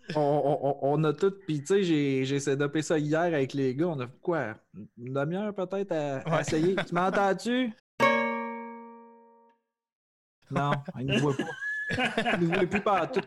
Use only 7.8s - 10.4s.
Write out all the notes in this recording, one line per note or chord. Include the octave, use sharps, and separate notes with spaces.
A#3 C#5